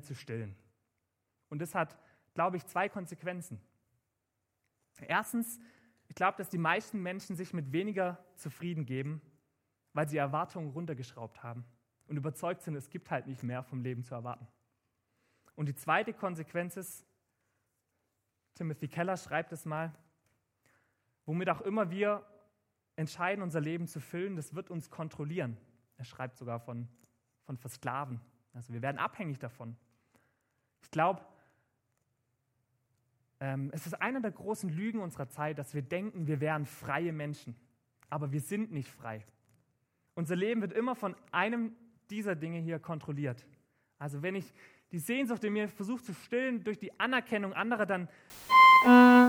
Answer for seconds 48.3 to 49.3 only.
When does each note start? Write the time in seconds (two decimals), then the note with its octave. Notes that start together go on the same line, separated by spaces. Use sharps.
48.51 C6
48.84 B3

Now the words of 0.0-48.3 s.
zu stillen. Und das hat, glaube ich, zwei Konsequenzen. Erstens, ich glaube, dass die meisten Menschen sich mit weniger zufrieden geben, weil sie Erwartungen runtergeschraubt haben und überzeugt sind, es gibt halt nicht mehr vom Leben zu erwarten. Und die zweite Konsequenz ist, Timothy Keller schreibt es mal, womit auch immer wir entscheiden, unser Leben zu füllen, das wird uns kontrollieren. Er schreibt sogar von, von Versklaven. Also wir werden abhängig davon. Ich glaube, ähm, es ist eine der großen Lügen unserer Zeit, dass wir denken, wir wären freie Menschen. Aber wir sind nicht frei. Unser Leben wird immer von einem dieser Dinge hier kontrolliert. Also wenn ich die Sehnsucht in mir versuche zu stillen durch die Anerkennung anderer, dann